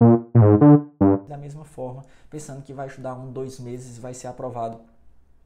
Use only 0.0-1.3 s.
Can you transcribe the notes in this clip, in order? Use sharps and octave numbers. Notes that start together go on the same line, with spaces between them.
A#2
A#2
G#2
D3
G2